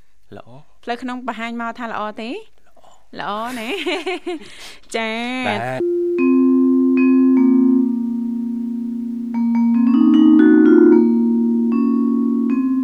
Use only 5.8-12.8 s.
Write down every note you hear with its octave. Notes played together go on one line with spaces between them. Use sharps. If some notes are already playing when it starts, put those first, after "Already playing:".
Already playing: F4
C4
C4
A#3
A#3
A#3
C4
C#4
D#4
D#4
F#4
F4
A#3
C#4
C4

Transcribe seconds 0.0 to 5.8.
ល្អផ្លូវក្នុងបង្ហាញមកថាល្អទេល្អណាចាបាទ